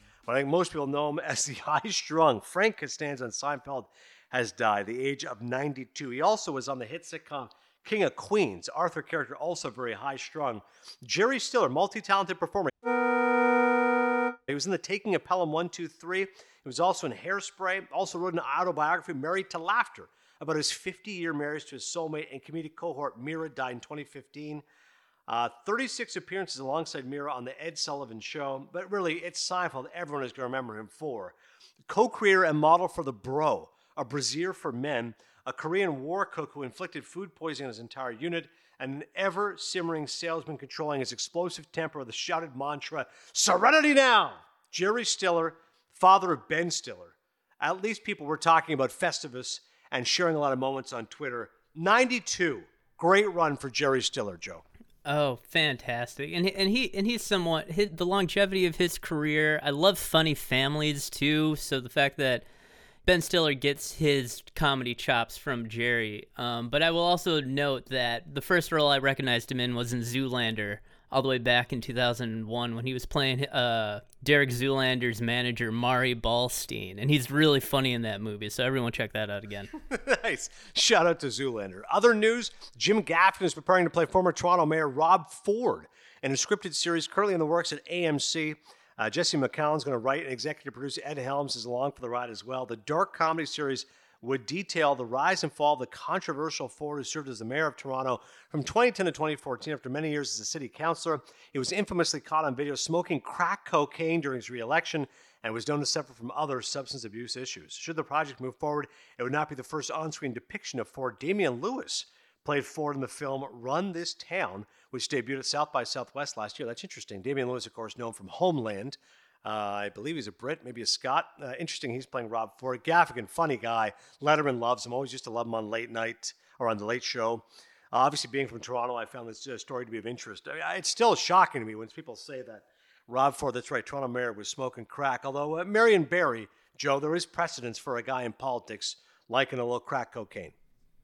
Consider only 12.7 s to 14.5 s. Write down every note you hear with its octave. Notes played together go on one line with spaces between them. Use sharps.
B3 A#4